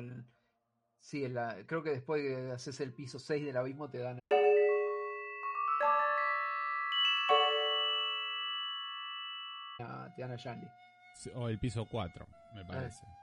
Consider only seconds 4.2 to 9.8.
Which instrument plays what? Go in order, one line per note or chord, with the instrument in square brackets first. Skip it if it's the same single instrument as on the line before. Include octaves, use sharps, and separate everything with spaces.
[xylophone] G#4 D5 F#5 [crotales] E7
[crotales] E7
B6
C#6
C#6
C#6
D6
E6
[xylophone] D5 A5 D6 [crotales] G#6
[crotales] A6
B6
F#7
E7
E7
[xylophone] A4 D5 F#5 C#6 [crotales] F#7